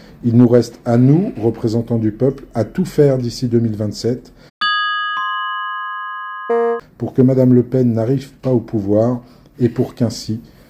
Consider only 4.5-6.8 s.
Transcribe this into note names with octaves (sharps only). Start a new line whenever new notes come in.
D#6 G#6 F#7
C6
A#3